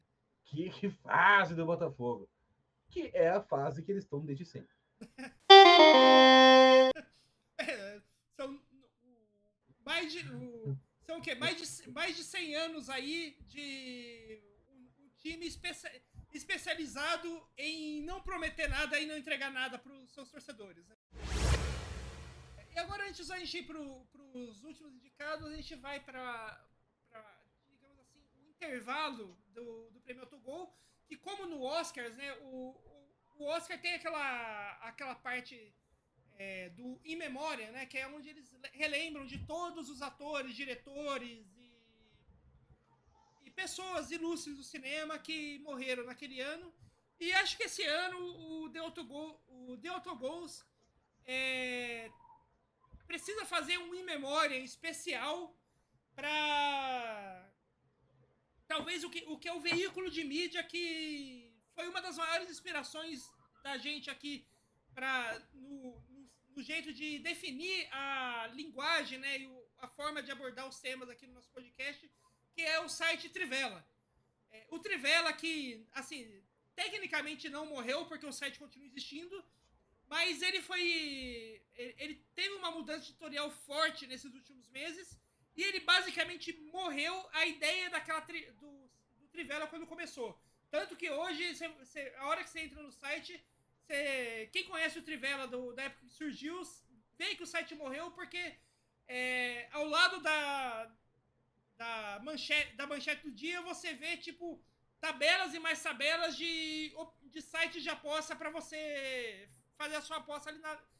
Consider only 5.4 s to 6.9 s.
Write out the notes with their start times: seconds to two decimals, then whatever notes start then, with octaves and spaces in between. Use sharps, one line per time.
5.50 G4
5.65 F4
5.79 D#4
5.94 C4